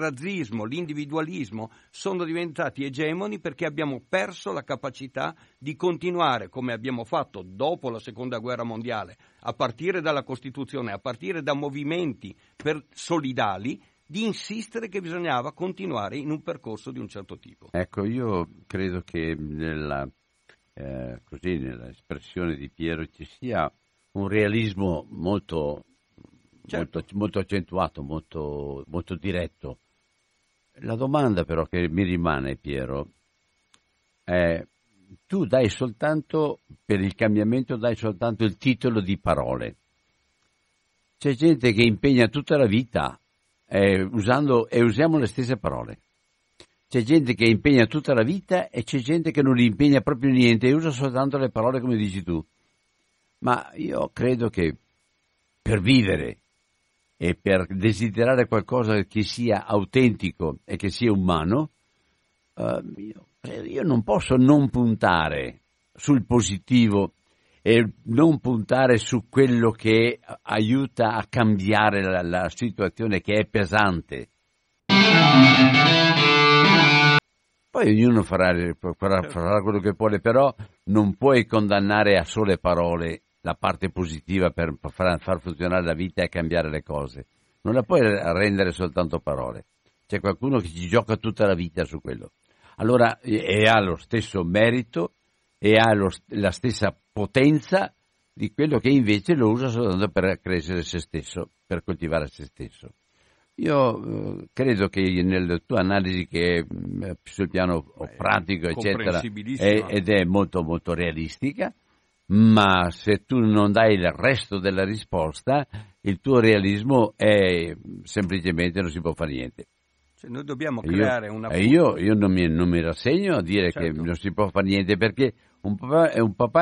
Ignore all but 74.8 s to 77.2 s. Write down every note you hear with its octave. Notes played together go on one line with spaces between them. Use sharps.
G3
A3
E3
D3
C3
D3
C3
D3
E3
D3
G3
E3
D3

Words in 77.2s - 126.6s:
Poi ognuno farà, farà, farà, quello che vuole, però non puoi condannare a sole parole la parte positiva per far, funzionare la vita e cambiare le cose. Non la puoi rendere soltanto parole. C'è qualcuno che ci gioca tutta la vita su quello. Allora, e ha lo stesso merito e ha lo, la stessa potenza di quello che invece lo usa soltanto per crescere se stesso, per coltivare se stesso. Io eh, credo che nella tua analisi che mm, sul piano pratico eccetera è, ed è molto molto realistica, ma se tu non dai il resto della risposta, il tuo realismo è semplicemente non si può fare niente. Cioè noi dobbiamo creare io, una... Io, io non, mi, non, mi, rassegno a dire certo. che non si può fare niente perché un papà, un papà